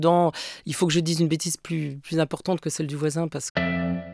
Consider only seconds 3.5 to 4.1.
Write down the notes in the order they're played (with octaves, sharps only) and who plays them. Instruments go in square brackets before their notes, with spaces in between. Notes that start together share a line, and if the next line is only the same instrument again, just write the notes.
[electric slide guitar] F2 D5 E5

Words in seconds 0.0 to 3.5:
dans. Il faut que je dise une bêtise plus, plus importante que celle du voisin parce